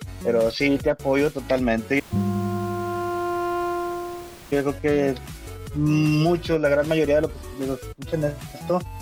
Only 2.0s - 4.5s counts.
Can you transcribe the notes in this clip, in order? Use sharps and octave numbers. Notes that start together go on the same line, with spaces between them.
G#2 G3 F4